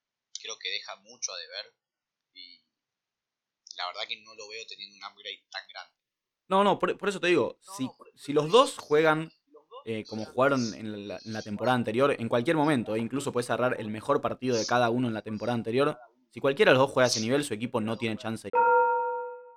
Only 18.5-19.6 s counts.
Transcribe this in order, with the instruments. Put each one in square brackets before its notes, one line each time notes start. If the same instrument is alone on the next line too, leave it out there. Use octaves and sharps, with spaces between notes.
[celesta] B4 A#5 F6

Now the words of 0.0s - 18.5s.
creo que deja mucho a deber y la verdad que no lo veo teniendo un upgrade tan grande. No, no, por, eso te digo, si, si, los dos juegan eh, como jugaron en la, temporada anterior, en cualquier momento, e incluso puedes cerrar el mejor partido de cada uno en la temporada anterior, si cualquiera de los dos juega a ese nivel, su equipo no tiene chance de